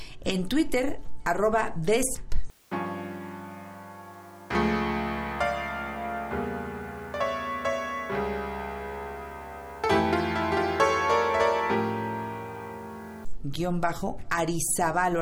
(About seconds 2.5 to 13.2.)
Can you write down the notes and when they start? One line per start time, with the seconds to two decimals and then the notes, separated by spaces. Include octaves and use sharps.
2.71 G2 F3 C#4
4.50 C#2 C#3 F3 A3
5.40 D5 F5
6.31 E2 C#3 G3 A#3
7.14 D5
7.20 C#5 E5
7.65 C#5 E5
8.10 C#2 C#3 G3
9.84 A4
9.89 F2 E3 A3 E4 G4
10.13 F4
10.35 E4
10.52 G4
10.57 F4
10.80 A4 C#5
11.10 A#4 D5
11.34 E5
11.40 A#4 D5
11.69 A2 F3 C#4 G4 A#4